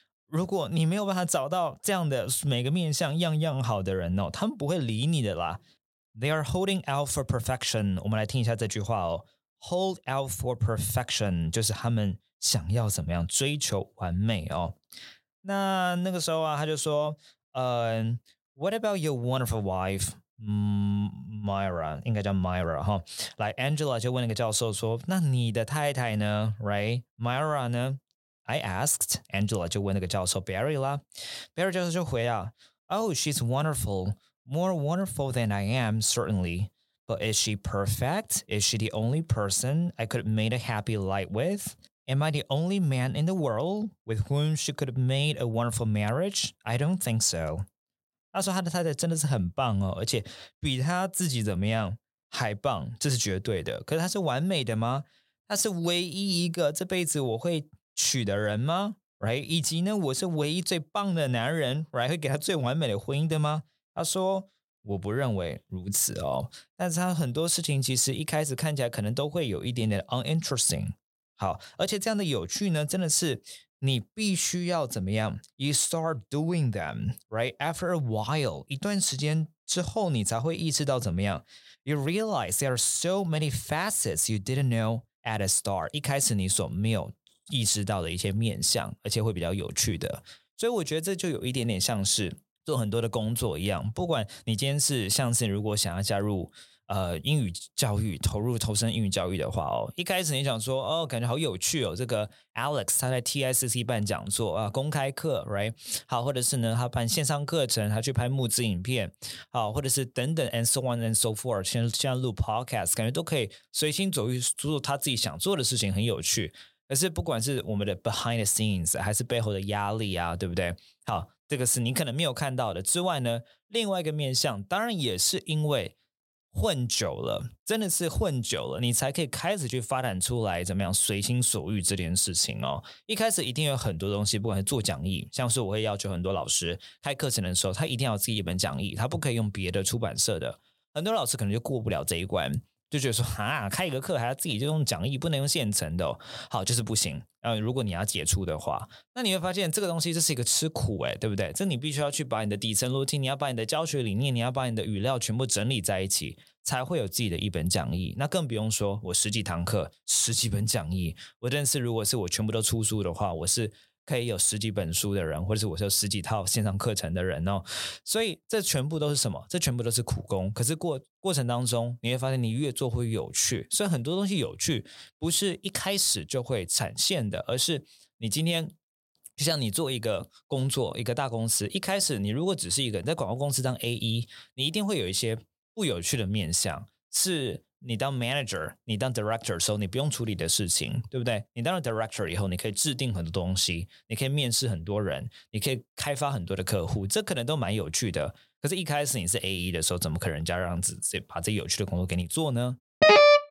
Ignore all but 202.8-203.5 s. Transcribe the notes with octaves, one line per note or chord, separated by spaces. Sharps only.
D#5
G#4
D5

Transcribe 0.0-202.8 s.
如果你没有办法找到这样的每个面相样样好的人哦，他们不会理你的啦。They are holding out for perfection。我们来听一下这句话哦。Hold out for perfection，就是他们想要怎么样追求完美哦。那那个时候啊，他就说，呃，What about your wonderful wife？嗯，Myra 应该叫 Myra 哈。来，Angela 就问那个教授说：“那你的太太呢？Right？Myra 呢？”I asked Angela 就问那个教授 Barry 啦。Barry 教授就回啊：“ Oh, she's wonderful, more wonderful than I am, certainly. But is she perfect? Is she the only person I could have made a happy life with? Am I the only man in the world with whom she could have made a wonderful marriage? I don't think so. 他说他的太太真的是很棒哦，而且比他自己怎么样还棒，这是绝对的。可是他是完美的吗？他是唯一一个这辈子我会 娶的人吗？Right？以及呢，我是唯一最棒的男人，Right？会给他最完美的婚姻的吗？他说我不认为如此哦。但是他很多事情其实一开始看起来可能都会有一点点 uninteresting。好，而且这样的有趣呢，真的是 你必须要怎么样？You start doing them, right? After a while，一段时间之后，你才会意识到怎么样？You realize there are so many facets you didn't know at a start。一开始你所没有意识到的一些面向，而且会比较有趣的。所以我觉得这就有一点点像是做很多的工作一样。不管你今天是像是如果想要加入。呃，英语教育投入投身英语教育的话哦，一开始你想说哦，感觉好有趣哦。这个 Alex 他在 TICC 办讲座啊，公开课，right？好，或者是呢，他办线上课程，他去拍募资影片，好，或者是等等，and so on and so forth。现现在录 podcast，感觉都可以随心所欲做他自己想做的事情，很有趣。可是不管是我们的 behind the scenes，还是背后的压力啊，对不对？好，这个是你可能没有看到的。之外呢，另外一个面向，当然也是因为。混久了，真的是混久了，你才可以开始去发展出来怎么样随心所欲这件事情哦。一开始一定有很多东西，不管是做讲义，像是我会要求很多老师开课程的时候，他一定要自己一本讲义，他不可以用别的出版社的。很多老师可能就过不了这一关。就觉得说啊，开一个课还要自己就用讲义，不能用现成的，好就是不行。然呃，如果你要解除的话，那你会发现这个东西这是一个吃苦诶，对不对？这你必须要去把你的底层逻辑，你要把你的教学理念，你要把你的语料全部整理在一起，才会有自己的一本讲义。那更不用说我十几堂课，十几本讲义。我认识，如果是我全部都出书的话，我是。可以有十几本书的人，或者是我是有十几套线上课程的人哦，所以这全部都是什么？这全部都是苦工。可是过过程当中，你会发现你越做会有趣。所以很多东西有趣，不是一开始就会展现的，而是你今天 就像你做一个工作，一个大公司，一开始你如果只是一个在广告公司当 A E，你一定会有一些 不有趣的面相是。你当 manager，你当 director 的时候，你不用处理的事情，对不对？你当了 director 以后，你可以制定很多东西，你可以面试很多人，你可以开发很多的客户，这可能都蛮有趣的。可是，一开始你是 A E 的时候，怎么可能人家让自己把这有趣的工作给你做呢？